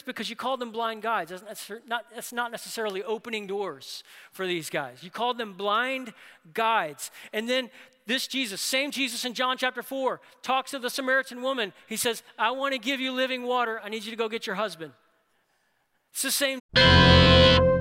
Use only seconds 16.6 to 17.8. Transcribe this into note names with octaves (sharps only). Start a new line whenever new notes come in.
F1 E2 B3 E4 C5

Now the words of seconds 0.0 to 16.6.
Because you called them blind guides. That's not, that's not necessarily opening doors for these guys. You called them blind guides. And then this Jesus, same Jesus in John chapter 4, talks to the Samaritan woman. He says, I want to give you living water. I need you to go get your husband. It's the same